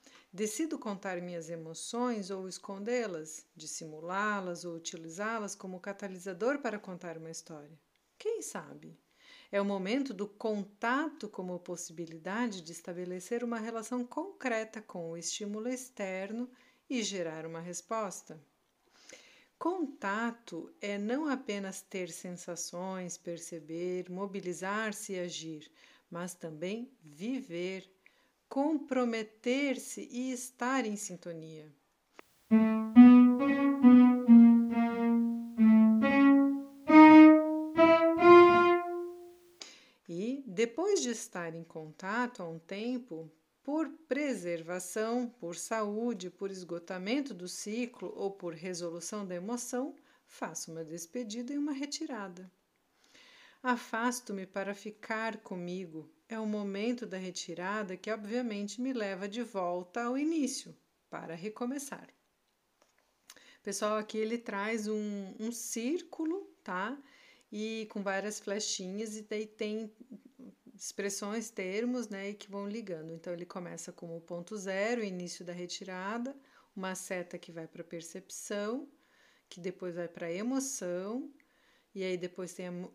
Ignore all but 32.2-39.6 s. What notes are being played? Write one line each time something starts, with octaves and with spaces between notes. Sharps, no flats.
A3
B3
C#4
B3
A#3
A#3
A3
C#4
D#4
E4
F4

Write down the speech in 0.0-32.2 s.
Decido contar minhas emoções ou escondê-las, dissimulá-las ou utilizá-las como catalisador para contar uma história. Quem sabe? É o momento do contato como possibilidade de estabelecer uma relação concreta com o estímulo externo e gerar uma resposta. Contato é não apenas ter sensações, perceber, mobilizar-se e agir, mas também viver, comprometer-se e estar em sintonia.